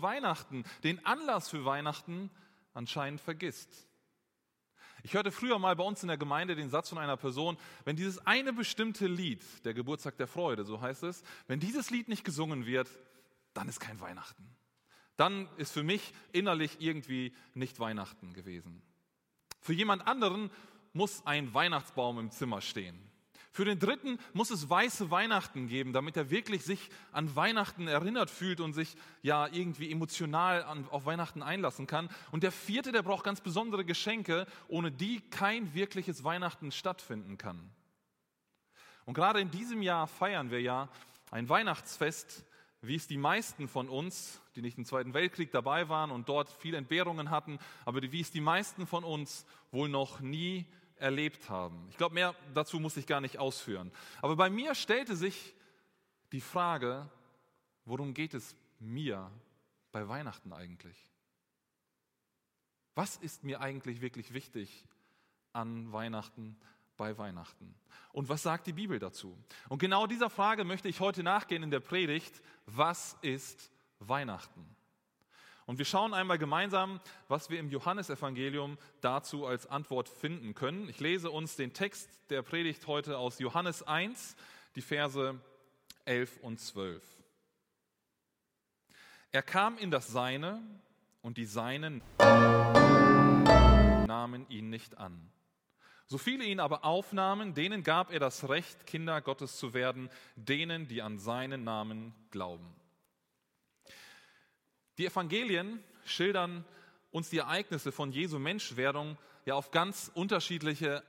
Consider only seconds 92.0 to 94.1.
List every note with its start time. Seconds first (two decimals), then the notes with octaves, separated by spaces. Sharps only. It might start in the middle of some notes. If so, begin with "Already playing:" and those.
92.20 A#2 A#3 C#4 F4 D5
92.75 E1 C#3 D4 D5
93.46 B1 G#3 A4 E5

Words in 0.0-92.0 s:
Weihnachten, den Anlass für Weihnachten anscheinend vergisst. Ich hörte früher mal bei uns in der Gemeinde den Satz von einer Person, wenn dieses eine bestimmte Lied, der Geburtstag der Freude, so heißt es, wenn dieses Lied nicht gesungen wird, dann ist kein Weihnachten. Dann ist für mich innerlich irgendwie nicht Weihnachten gewesen. Für jemand anderen muss ein Weihnachtsbaum im Zimmer stehen. Für den dritten muss es weiße Weihnachten geben, damit er wirklich sich an Weihnachten erinnert fühlt und sich ja irgendwie emotional an, auf Weihnachten einlassen kann. Und der vierte, der braucht ganz besondere Geschenke, ohne die kein wirkliches Weihnachten stattfinden kann. Und gerade in diesem Jahr feiern wir ja ein Weihnachtsfest, wie es die meisten von uns, die nicht im Zweiten Weltkrieg dabei waren und dort viele Entbehrungen hatten, aber wie es die meisten von uns wohl noch nie erlebt haben. Ich glaube, mehr dazu muss ich gar nicht ausführen. Aber bei mir stellte sich die Frage, worum geht es mir bei Weihnachten eigentlich? Was ist mir eigentlich wirklich wichtig an Weihnachten, bei Weihnachten? Und was sagt die Bibel dazu? Und genau dieser Frage möchte ich heute nachgehen in der Predigt. Was ist Weihnachten? Und wir schauen einmal gemeinsam, was wir im Johannesevangelium dazu als Antwort finden können. Ich lese uns den Text der Predigt heute aus Johannes 1, die Verse 11 und 12. Er kam in das Seine und die Seinen